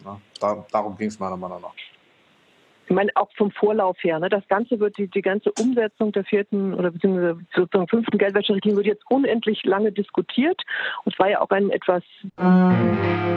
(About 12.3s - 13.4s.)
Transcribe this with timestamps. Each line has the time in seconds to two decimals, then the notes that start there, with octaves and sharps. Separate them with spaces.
12.38 F#3
12.70 A#2 F3
12.81 G#2
12.92 G2
13.02 G#2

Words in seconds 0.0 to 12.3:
Ne? da darum ging es meiner Meinung nach ich meine, auch vom Vorlauf her, ne, das Ganze wird, die, die ganze Umsetzung der vierten oder beziehungsweise sozusagen fünften Geldwäscherichtlinie wird jetzt unendlich lange diskutiert. Und es war ja auch ein etwas